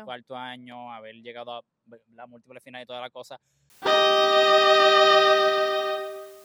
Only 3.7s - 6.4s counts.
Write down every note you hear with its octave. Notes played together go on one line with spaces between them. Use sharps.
G4 D#5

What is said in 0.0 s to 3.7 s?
cuarto año, haber llegado a las múltiples finales y toda la cosa.